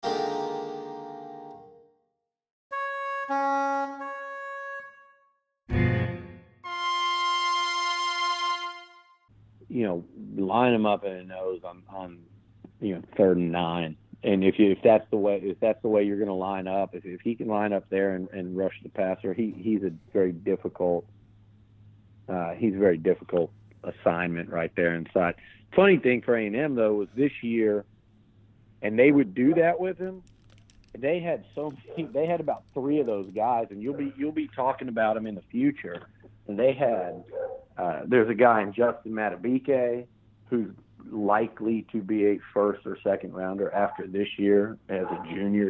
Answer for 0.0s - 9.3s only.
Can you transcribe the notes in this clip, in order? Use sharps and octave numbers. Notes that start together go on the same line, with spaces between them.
D3 D#3 G#3 A#3 F4 G4
C#5
C#4
C#5
E2 G2 B2 F3 G#3
F4 C6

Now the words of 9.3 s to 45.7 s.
you know, line him up in a nose on on you know, third and nine and if you, if that's the way if that's the way you're going to line up, if, if he can line up there and, and rush the passer, he he's a very difficult uh, he's a very difficult assignment right there inside. Funny thing for A and M though was this year, and they would do that with him. They had so many, they had about three of those guys, and you'll be you'll be talking about them in the future. And they had uh, there's a guy in Justin Madubuike who's likely to be a first or second rounder after this year as a junior.